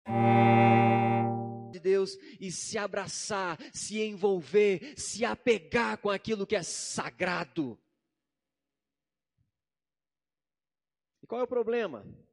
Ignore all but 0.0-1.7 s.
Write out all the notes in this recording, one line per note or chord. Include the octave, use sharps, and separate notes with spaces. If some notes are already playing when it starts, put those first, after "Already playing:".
A#2 G3